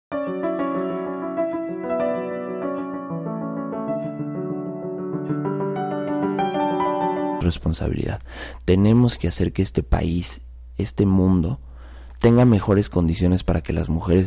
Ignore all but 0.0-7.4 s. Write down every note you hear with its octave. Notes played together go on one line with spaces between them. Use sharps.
C#4 D5
F#3
E4
C#4
F#3
F#3
C#4
E4
E4 E5
E4
F#3
B3
E5
B3 D5
F#3
B3
F#3
C#4 D5
C#4
C#4
E3
A3
C#4
C#4
A3
D3 E5
D3
D3
F#3
D3
F#3
F#3
F#3
D3
D3
G3
G3
G3 F#5
D4
D4
G3
F#3 G5
D4
A5
F#3
B5
D4
F#3 A5
D4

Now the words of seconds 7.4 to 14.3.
responsabilidad. Tenemos que hacer que este país, este mundo, tenga mejores condiciones para que las mujeres